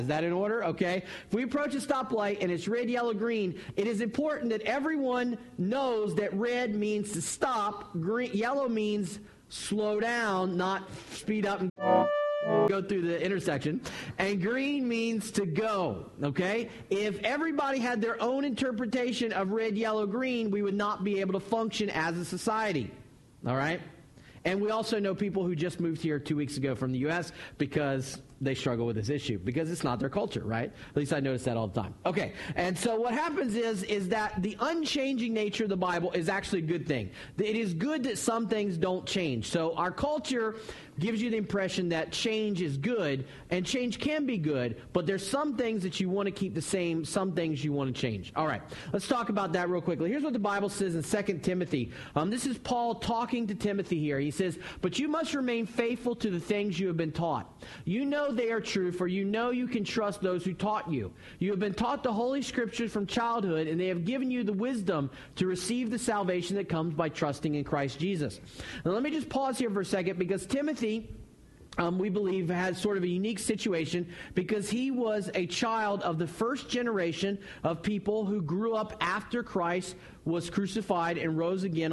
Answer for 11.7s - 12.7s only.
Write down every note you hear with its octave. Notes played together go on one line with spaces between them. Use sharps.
A2 F#3 B3 D5
C#3 E3 A3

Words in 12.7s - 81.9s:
go through the intersection. And green means to go, okay? If everybody had their own interpretation of red, yellow, green, we would not be able to function as a society. All right? And we also know people who just moved here two weeks ago from the U.S. because they struggle with this issue because it's not their culture, right? At least I notice that all the time. Okay, and so what happens is is that the unchanging nature of the Bible is actually a good thing. It is good that some things don't change. So our culture gives you the impression that change is good, and change can be good, but there's some things that you want to keep the same, some things you want to change. All right, let's talk about that real quickly. Here's what the Bible says in 2 Timothy. Um, this is Paul talking to Timothy here. He says, But you must remain faithful to the things you have been taught. You know they are true, for you know you can trust those who taught you. You have been taught the Holy Scriptures from childhood, and they have given you the wisdom to receive the salvation that comes by trusting in Christ Jesus. Now, let me just pause here for a second because Timothy um, we believe, had sort of a unique situation because he was a child of the first generation of people who grew up after Christ was crucified and rose again